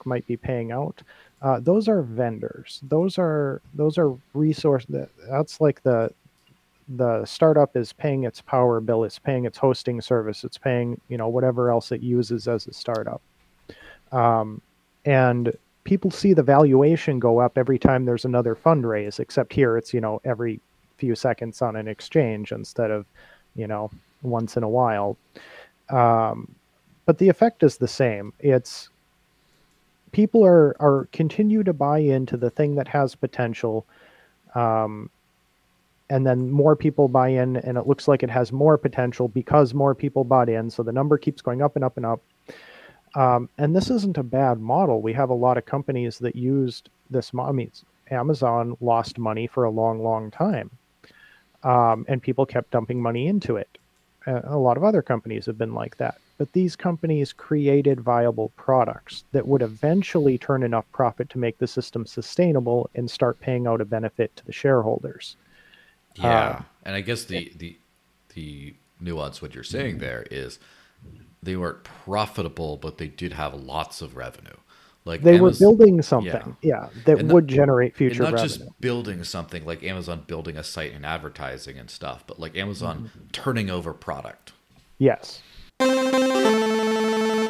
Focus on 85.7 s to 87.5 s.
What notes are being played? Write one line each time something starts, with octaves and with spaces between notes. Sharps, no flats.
C4 C5
C4 C5
G4
A3 A4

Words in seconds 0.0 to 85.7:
might be paying out, uh, those are vendors. Those are those are resource. That's like the the startup is paying its power bill, it's paying its hosting service, it's paying you know whatever else it uses as a startup, um, and people see the valuation go up every time there's another fundraise. Except here, it's you know every few seconds on an exchange instead of you know once in a while. Um, but the effect is the same. It's people are are continue to buy into the thing that has potential. Um, and then more people buy in and it looks like it has more potential because more people bought in so the number keeps going up and up and up um, and this isn't a bad model. We have a lot of companies that used this I mean, amazon lost money for a long long time um, and people kept dumping money into it. A lot of other companies have been like that. But these companies created viable products that would eventually turn enough profit to make the system sustainable and start paying out a benefit to the shareholders. Yeah, uh, and I guess the the the nuance what you're saying there is they weren't profitable, but they did have lots of revenue. Like they Amazon, were building something, yeah, yeah that would generate future not revenue. just building something like Amazon building a site and advertising and stuff, but like Amazon mm-hmm. turning over product. Yes,